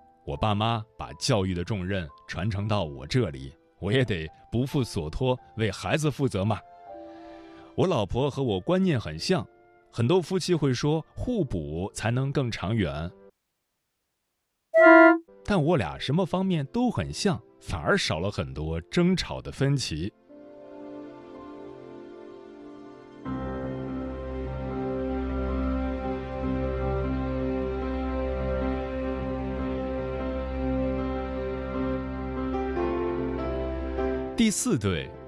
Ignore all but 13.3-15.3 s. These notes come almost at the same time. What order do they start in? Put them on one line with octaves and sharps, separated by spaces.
E5 F4 E4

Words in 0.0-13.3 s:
我爸妈把教育的重任传承到我这里，我也得不负所托，为孩子负责嘛。我老婆和我观念很像，很多夫妻会说互补才能更长远。